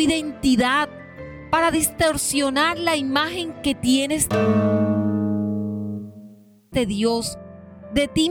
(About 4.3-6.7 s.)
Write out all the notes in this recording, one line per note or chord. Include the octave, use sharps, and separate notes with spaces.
G#2 A3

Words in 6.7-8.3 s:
de Dios, de ti